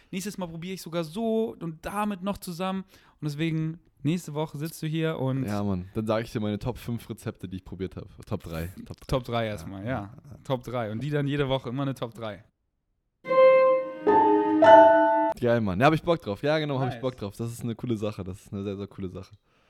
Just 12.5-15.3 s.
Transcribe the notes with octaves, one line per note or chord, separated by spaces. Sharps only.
C5
D#4
G#4 A5
E5 A5 F#6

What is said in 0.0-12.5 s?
nächstes Mal probiere ich sogar so und damit noch zusammen und deswegen, nächste Woche sitzt du hier und Ja, Mann. Dann sage ich dir meine Top 5 Rezepte, die ich probiert habe. Top 3. Top 3. Top 3 erstmal, ja, Top 3 und die dann jede Woche immer eine Top 3.